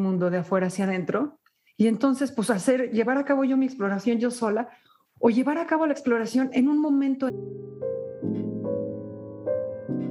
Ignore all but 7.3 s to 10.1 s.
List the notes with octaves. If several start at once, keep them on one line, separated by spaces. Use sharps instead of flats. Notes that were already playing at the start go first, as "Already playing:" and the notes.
Already playing: C3 G#3 G4
A#4 C5
A2 F3 G#3 C4 D#4
B4 C#5
C5 D5
C#3 F#3 B3 D#4